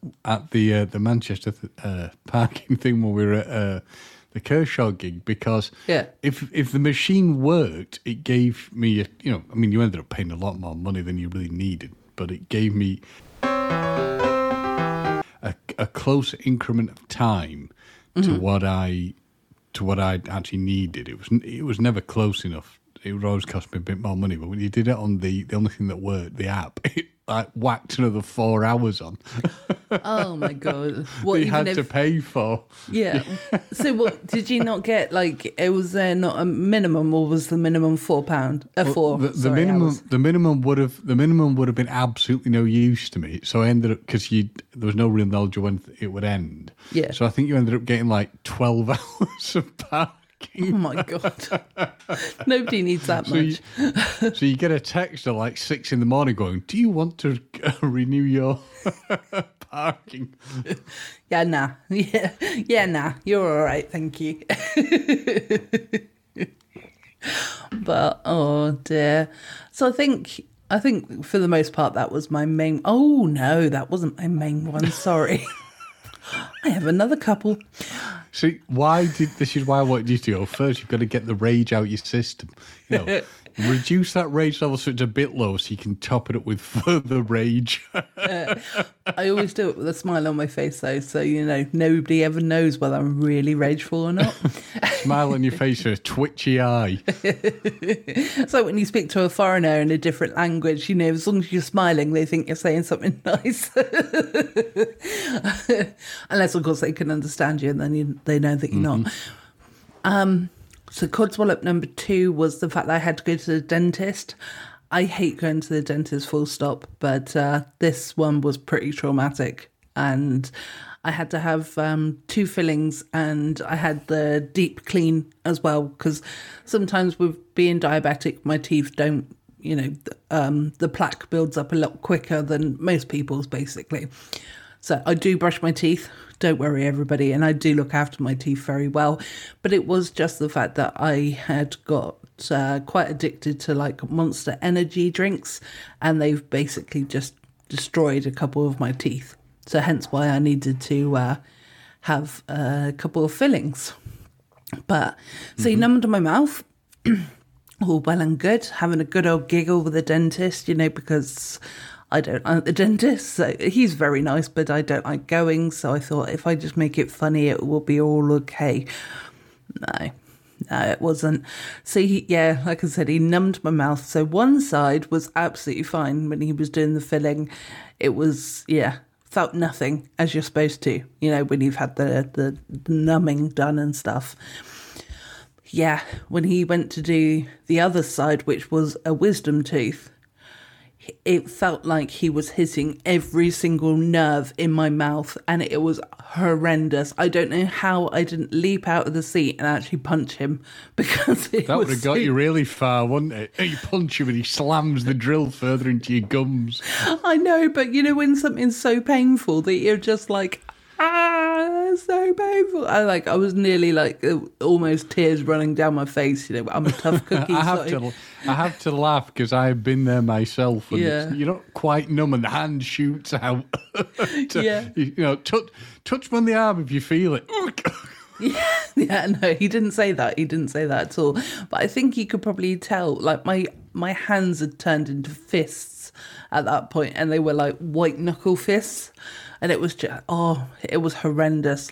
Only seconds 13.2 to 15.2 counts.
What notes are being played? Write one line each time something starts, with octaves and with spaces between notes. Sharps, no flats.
C4 C#5
E3
C#5
C3
B4
C4 C5
C4
G4
E3
D#3 G4